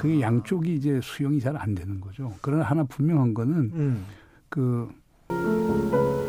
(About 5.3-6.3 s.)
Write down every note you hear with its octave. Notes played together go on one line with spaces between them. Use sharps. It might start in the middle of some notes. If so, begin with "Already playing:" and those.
Already playing: C#3 F3 A#4
A3
C#2
C#3 B4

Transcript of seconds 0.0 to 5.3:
그게 양쪽이 이제 수용이 잘안 되는 거죠. 그러나 하나 분명한 거는 음. 그